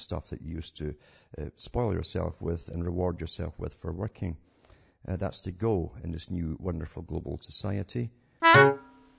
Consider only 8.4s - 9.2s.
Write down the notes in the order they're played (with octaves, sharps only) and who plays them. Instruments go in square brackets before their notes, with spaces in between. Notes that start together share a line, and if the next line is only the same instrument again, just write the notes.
[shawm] E4
[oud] C#3 [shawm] F#4